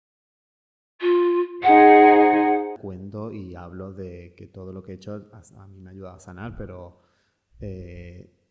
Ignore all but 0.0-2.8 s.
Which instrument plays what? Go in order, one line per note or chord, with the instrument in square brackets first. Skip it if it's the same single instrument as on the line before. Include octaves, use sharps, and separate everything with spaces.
[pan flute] F4
[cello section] D#4 G#4 C5 [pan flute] F#5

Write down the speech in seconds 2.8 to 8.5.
cuento y hablo de que todo lo que he hecho a, mí me ha ayudado a sanar, pero eh,